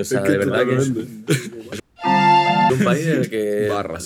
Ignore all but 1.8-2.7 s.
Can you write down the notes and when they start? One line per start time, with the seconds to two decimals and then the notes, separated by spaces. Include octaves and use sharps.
2.03 D3 G3 C4 F4 F5 A5
2.45 E3 G3 A#3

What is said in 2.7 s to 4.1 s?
un país en el que Barras.